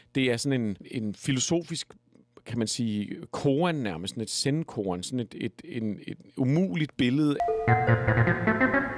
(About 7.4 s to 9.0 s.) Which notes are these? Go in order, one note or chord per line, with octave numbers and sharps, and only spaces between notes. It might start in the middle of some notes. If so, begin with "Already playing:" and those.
Already playing: F5
A4
A#2 F#5
A#2 C5
A2 C5
A#2
F3 F#4
A3 F#4
C4
F#4
C#4